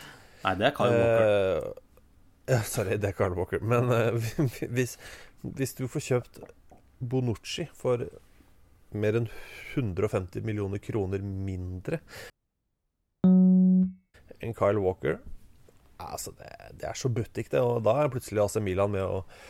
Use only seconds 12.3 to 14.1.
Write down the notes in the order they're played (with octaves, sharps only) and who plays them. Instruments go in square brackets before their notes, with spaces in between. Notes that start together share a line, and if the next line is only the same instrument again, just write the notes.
[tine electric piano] F#3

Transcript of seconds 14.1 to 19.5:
enn Kyle Walker Altså, det, det er så butikk, det. Og da er plutselig AC Milan med å,